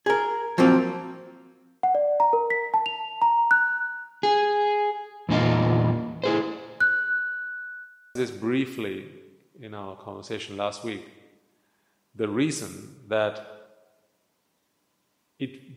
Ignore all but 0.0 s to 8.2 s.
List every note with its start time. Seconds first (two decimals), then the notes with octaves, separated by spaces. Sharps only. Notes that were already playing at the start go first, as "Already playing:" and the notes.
0.06 G#4 A#4
0.58 F3 F#3 A#3 C4
1.83 F#5
1.95 D5
2.20 A#5
2.33 A#4
2.50 B6
2.74 A5
2.86 F7
3.22 A#5
3.51 F#6
4.23 G#4
5.29 E2 A#2 D#4 F5
6.24 E4 G#4 C5
6.80 F#6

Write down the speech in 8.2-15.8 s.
this briefly in our conversation last week. The reason that it